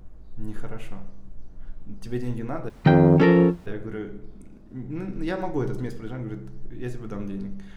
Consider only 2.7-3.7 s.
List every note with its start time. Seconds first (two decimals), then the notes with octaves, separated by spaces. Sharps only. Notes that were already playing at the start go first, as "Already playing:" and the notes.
2.86 F2 D#3 G5
3.20 F3 C#4 A4 A#4